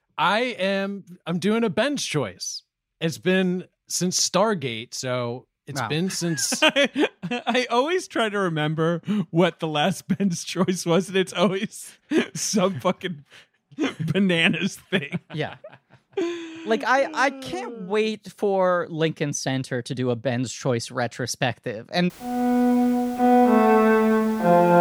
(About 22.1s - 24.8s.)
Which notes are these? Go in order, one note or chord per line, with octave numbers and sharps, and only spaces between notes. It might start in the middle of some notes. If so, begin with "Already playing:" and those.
B3
B3
A3
F3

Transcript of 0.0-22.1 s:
I am I'm doing a Ben's choice. It's been since Stargate, so it's Wow. been since I, I always try to remember what the last Ben's choice was, and it's always some fucking bananas thing. yeah. Like I, I can't wait for Lincoln Center to do a Ben's Choice retrospective, and